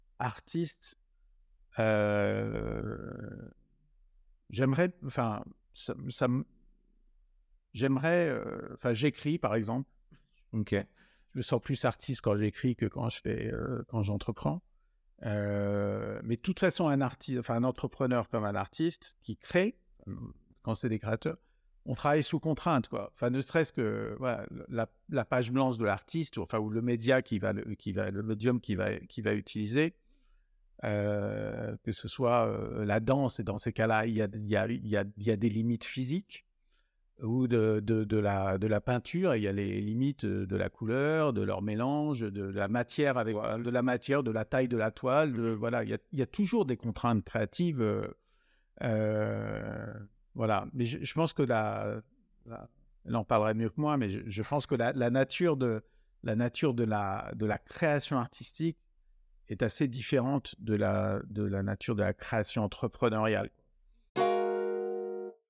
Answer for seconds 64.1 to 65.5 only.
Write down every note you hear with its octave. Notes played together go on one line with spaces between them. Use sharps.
G#3 F#4 A#4 F5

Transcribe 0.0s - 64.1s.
artiste. Euh, j'aimerais, enfin, ça, ça j'aimerais, enfin, j'écris par exemple. Ok. Je me sens plus artiste quand j'écris que quand je fais, quand j'entreprends. Euh, mais de toute façon, un artiste, enfin un entrepreneur comme un artiste qui crée, quand c'est des créateurs, on travaille sous contrainte, quoi. Enfin, ne serait-ce que voilà, la, page blanche de l'artiste, enfin ou le média qui va, qui va, le médium qui va, qui va utiliser, euh, que ce soit euh, la danse, et dans ces cas-là, il y a, il y, a, il y, a, il y a des limites physiques ou de, de, de, la, de la peinture, il y a les limites de la couleur, de leur mélange, de la matière avec de la matière, de la taille de la toile. voilà, il y, a, il y, a, toujours des contraintes créatives. Euh, euh voilà, mais je, pense que la, elle en parlerait mieux que moi, mais je, je pense que la, la, nature de la nature de la de la création artistique est assez différente de la de la nature de la création entrepreneuriale.